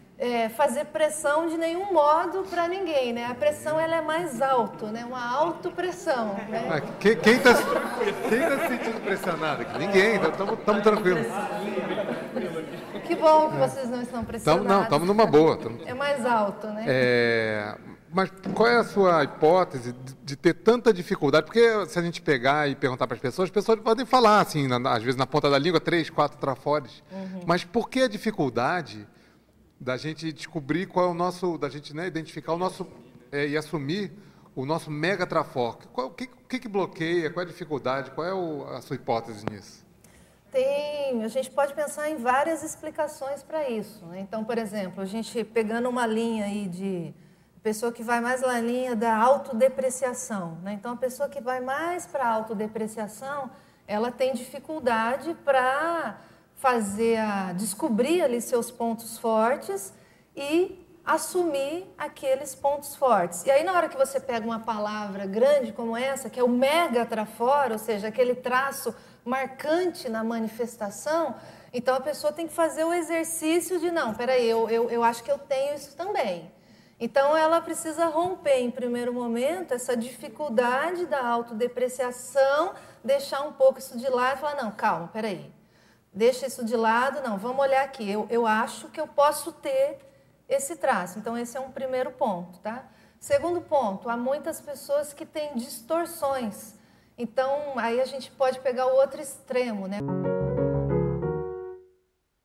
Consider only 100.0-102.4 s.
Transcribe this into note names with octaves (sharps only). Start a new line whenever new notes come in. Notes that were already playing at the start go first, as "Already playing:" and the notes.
Already playing: C#3
F#3
F#3 A#4 C#5
C#2
B4
C#3 A#4 C#5
C#2
F3 G#4 B4
F3
D#2 F#4 A#4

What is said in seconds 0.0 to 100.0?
é, fazer pressão de nenhum modo para ninguém, né? A pressão ela é mais alta, né? Uma autopressão. Né? Ah, quem está quem tá se sentindo pressionado aqui? Ninguém, estamos então tranquilos. Que bom que vocês não estão pressionados. Tamo, não, estamos numa boa. Tamo... É mais alto, né? É, mas qual é a sua hipótese de, ter tanta dificuldade? Porque se a gente pegar e perguntar para as pessoas, as pessoas podem falar, assim, na, às vezes na ponta da língua, três, quatro trafores. Uhum. Mas por que a dificuldade da gente descobrir qual é o nosso, da gente né, identificar o nosso é, e assumir o nosso mega trafor? o que, que, que, bloqueia? Qual é a dificuldade? Qual é o, a sua hipótese nisso? Tem, a gente pode pensar em várias explicações para isso. Né? Então, por exemplo, a gente pegando uma linha aí de pessoa que vai mais na linha da autodepreciação. Né? Então, a pessoa que vai mais para a autodepreciação, ela tem dificuldade para fazer a descobrir ali seus pontos fortes e assumir aqueles pontos fortes. E aí na hora que você pega uma palavra grande como essa, que é o mega trafora, ou seja, aquele traço marcante na manifestação, então a pessoa tem que fazer o exercício de não, peraí, eu, eu, eu acho que eu tenho isso também. Então ela precisa romper em primeiro momento essa dificuldade da autodepreciação, deixar um pouco isso de lado e falar, não, calma, peraí. Deixa isso de lado, não, vamos olhar aqui. Eu, eu acho que eu posso ter esse traço. Então esse é um primeiro ponto, tá? Segundo ponto, há muitas pessoas que têm distorções. Então, aí a gente pode pegar o outro extremo, né?